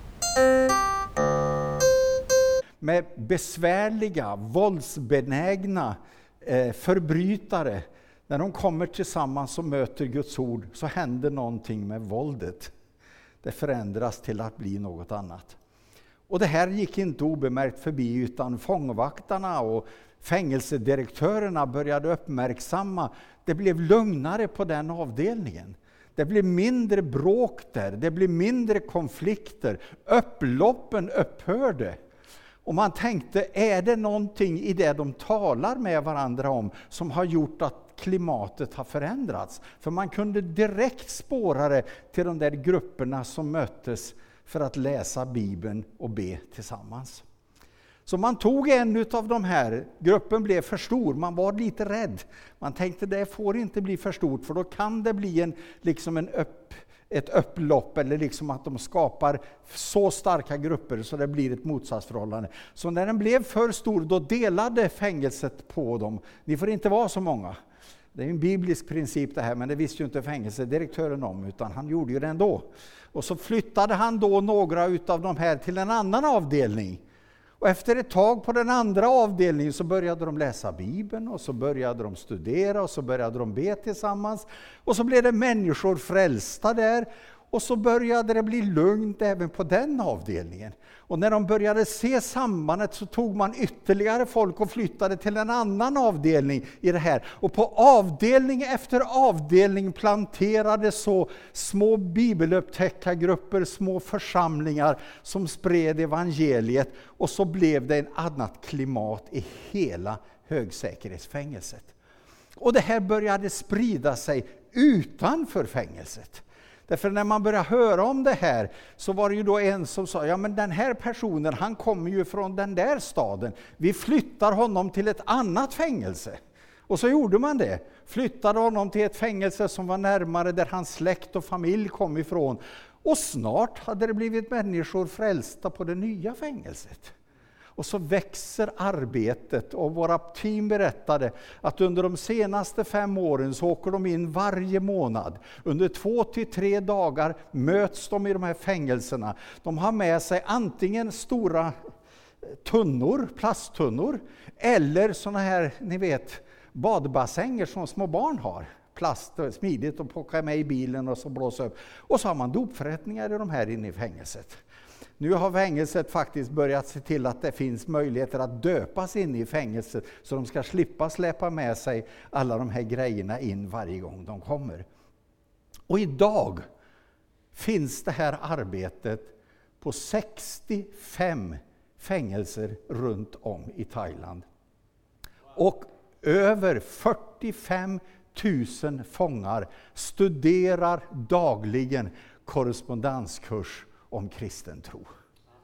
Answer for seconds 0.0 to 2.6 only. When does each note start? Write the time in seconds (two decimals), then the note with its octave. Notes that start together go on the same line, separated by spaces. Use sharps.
0.22 F5
0.36 C4
0.69 G4
1.17 D2
1.80 C5
2.30 C5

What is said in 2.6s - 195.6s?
med besvärliga, våldsbenägna eh, förbrytare när de kommer tillsammans och möter Guds ord så händer någonting med våldet. Det förändras till att bli något annat. Och det här gick inte obemärkt förbi utan fångvaktarna och fängelsedirektörerna började uppmärksamma, det blev lugnare på den avdelningen. Det blev mindre bråk där, det blev mindre konflikter. Upploppen upphörde. Och man tänkte, är det någonting i det de talar med varandra om som har gjort att klimatet har förändrats? För man kunde direkt spåra det till de där grupperna som möttes för att läsa Bibeln och be tillsammans. Så man tog en av de här, gruppen blev för stor, man var lite rädd. Man tänkte det får inte bli för stort för då kan det bli en, liksom en upp, ett upplopp eller liksom att de skapar så starka grupper så det blir ett motsatsförhållande. Så när den blev för stor då delade fängelset på dem. Ni får inte vara så många. Det är en biblisk princip det här, men det visste ju inte fängelsedirektören om, utan han gjorde ju det ändå. Och så flyttade han då några utav de här till en annan avdelning. Och efter ett tag på den andra avdelningen så började de läsa Bibeln och så började de studera och så började de be tillsammans. Och så blev det människor frälsta där och så började det bli lugnt även på den avdelningen. Och när de började se sambandet så tog man ytterligare folk och flyttade till en annan avdelning i det här. Och på avdelning efter avdelning planterades så små bibelupptäckargrupper, små församlingar som spred evangeliet. Och så blev det ett annat klimat i hela högsäkerhetsfängelset. Och det här började sprida sig utanför fängelset. Därför när man började höra om det här så var det ju då en som sa, ja men den här personen han kommer ju från den där staden. Vi flyttar honom till ett annat fängelse. Och så gjorde man det. Flyttade honom till ett fängelse som var närmare där hans släkt och familj kom ifrån. Och snart hade det blivit människor frälsta på det nya fängelset. Och så växer arbetet och våra team berättade att under de senaste fem åren så åker de in varje månad. Under två till tre dagar möts de i de här fängelserna. De har med sig antingen stora eh, tunnor, plasttunnor, eller sådana här, ni vet, badbassänger som små barn har plast, eh, smidigt att plocka med i bilen och så blåsa upp. Och så har man dopförrättningar i de här inne i fängelset. Nu har fängelset faktiskt börjat se till att det finns möjligheter att döpas in i fängelset så de ska slippa släpa med sig alla de här grejerna in varje gång de kommer. Och idag finns det här arbetet på 65 fängelser runt om i Thailand. Och över 45 000 fångar studerar dagligen korrespondenskurs om kristen tro.